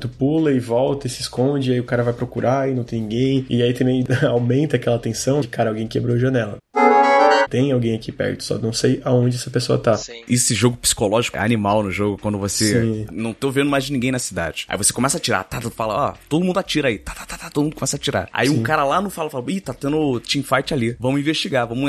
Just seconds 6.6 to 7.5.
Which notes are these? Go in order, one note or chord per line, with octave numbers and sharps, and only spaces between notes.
B3 C#4 G#4 A4
C#4 C#5
C#5 B5 C#6
D4 A4 G5
C#5 A#5 B5 F#6 G6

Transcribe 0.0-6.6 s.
Tu pula e volta e se esconde, aí o cara vai procurar e não tem ninguém. E aí também aumenta aquela tensão de, cara, alguém quebrou a janela.